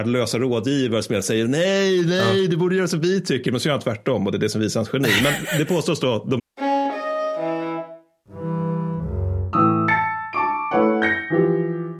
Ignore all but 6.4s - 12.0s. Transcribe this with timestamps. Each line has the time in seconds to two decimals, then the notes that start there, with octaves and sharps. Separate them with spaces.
6.59 C#4
6.93 D#5
7.39 E3
8.29 G2 E3
9.00 C#2 F#2
9.53 A2 E3 D#6 E6
9.88 A5 A6 C#7
10.33 A5 C#6 D6 D7
10.71 A3 E4 B4 C#5 F#5
11.02 G6 A#6 C#7
11.30 E3 F3 G4